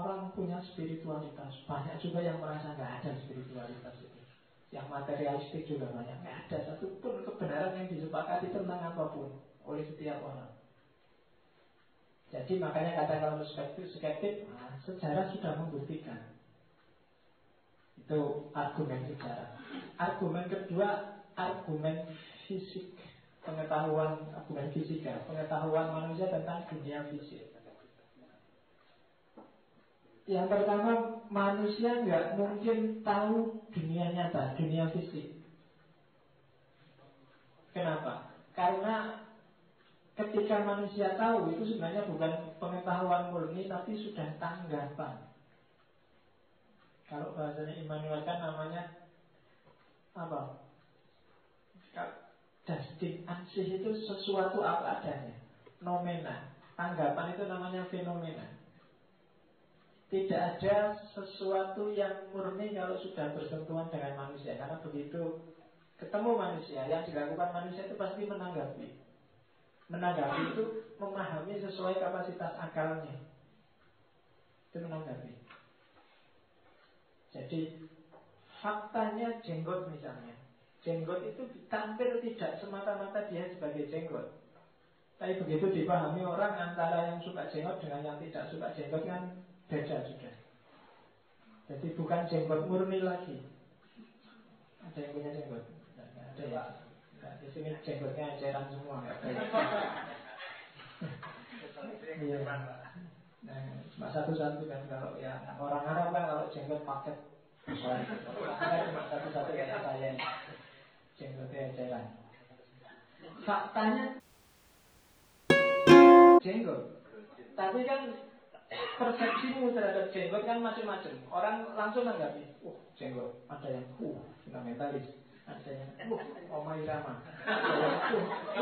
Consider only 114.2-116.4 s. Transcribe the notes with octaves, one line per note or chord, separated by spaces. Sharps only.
C#5
C#4 F4 C5